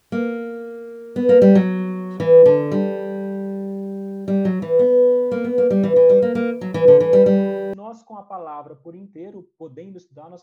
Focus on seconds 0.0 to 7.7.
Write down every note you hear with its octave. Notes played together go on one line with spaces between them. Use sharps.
A#3
B3
A#3
G3
F#3
E3
D3
G3
G3
F#3
E3
B3
A#3
B3
A#3
G3
E3
E3
G3
A#3
A#3
F#3
E3
D3
E3
G3
G3